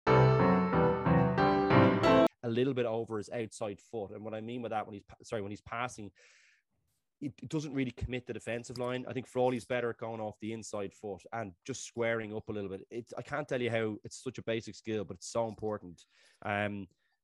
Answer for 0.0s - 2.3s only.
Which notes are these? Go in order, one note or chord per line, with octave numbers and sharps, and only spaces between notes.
C2 C3 G3 B3 A4
F#2 F#3 C4
E2 B2 G3 B3
E2 C3 F#3 C4
D2 D3 G3 G4
B1 A2 G3 C4
E3 A3 C4 E4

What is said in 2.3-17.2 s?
a little bit over his outside foot, and what I mean by that, when he's sorry, when he's passing, it doesn't really commit the defensive line. I think Frawley's better at going off the inside foot and just squaring up a little bit. It's I can't tell you how it's such a basic skill, but it's so important. Um,